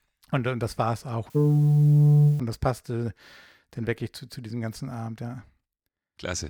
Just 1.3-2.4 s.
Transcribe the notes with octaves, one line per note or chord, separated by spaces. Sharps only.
D3